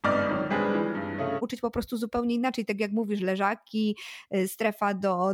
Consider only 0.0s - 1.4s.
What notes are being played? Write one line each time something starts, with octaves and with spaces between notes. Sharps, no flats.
G1 F2 G#2 D5 D#5 F6
D#3 F#3
G3 G#3 C4 D4 G#4 B4
E3
G2
C#3 A3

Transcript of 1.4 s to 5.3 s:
uczyć po prostu zupełnie inaczej, tak jak mówisz, leżaki, y, strefa do,